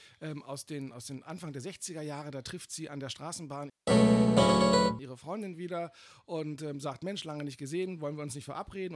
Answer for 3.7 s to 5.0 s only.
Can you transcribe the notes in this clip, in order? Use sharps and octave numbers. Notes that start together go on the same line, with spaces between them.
C#2 B2 F#3 A3 E5
D2 C#3 F#3 C#4 E4
C#5
C#5
B4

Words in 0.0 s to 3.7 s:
ähm, aus, den, aus den Anfang der 60er Jahre, da trifft sie an der Straßenbahn